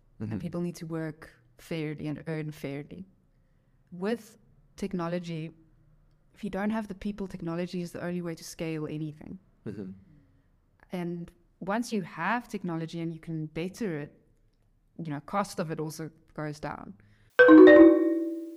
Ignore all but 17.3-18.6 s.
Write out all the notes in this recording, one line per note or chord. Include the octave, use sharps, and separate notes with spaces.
B4
D#4
F#4
D5
E4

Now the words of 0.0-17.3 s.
mm-hmm. and people need to work fairly and earn fairly. With technology, if you don't have the people, technology is the only way to scale anything. Mm-hmm. And once you have technology and you can better it, you know, cost of it also goes down.